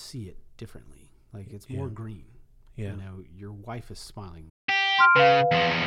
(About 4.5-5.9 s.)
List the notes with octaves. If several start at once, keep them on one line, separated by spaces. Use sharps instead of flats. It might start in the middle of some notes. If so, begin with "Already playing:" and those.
G4
C6 F6 D7
C#3 B4 F5
E2 F3